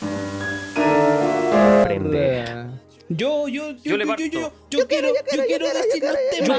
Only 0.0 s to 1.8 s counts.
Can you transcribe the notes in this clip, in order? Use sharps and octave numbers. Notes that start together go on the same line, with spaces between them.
G2
G#6
D3 D#3 D4 A#4 E5 D#7
A#3 F4 F#4 E5
G#3 G#4 C5 D5 E5 F5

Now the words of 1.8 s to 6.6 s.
prende. Yo, yo, yo, Yo le yo, parto. yo, yo, yo quiero, yo quiero decir los Yo temas.